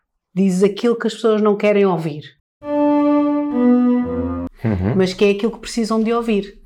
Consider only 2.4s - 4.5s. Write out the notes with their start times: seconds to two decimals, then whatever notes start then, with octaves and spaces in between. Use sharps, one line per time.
2.65 D4
3.52 B3
4.05 F2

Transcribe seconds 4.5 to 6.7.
Uhum, mas que é aquilo que precisam de ouvir.